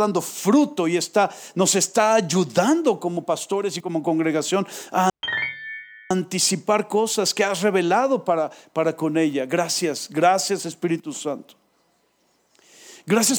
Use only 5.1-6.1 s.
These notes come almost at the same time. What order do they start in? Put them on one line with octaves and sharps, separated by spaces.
G7 A#6 A6 C7 C#7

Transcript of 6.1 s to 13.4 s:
anticipar cosas que has revelado para, para con ella. Gracias, gracias Espíritu Santo. Gracias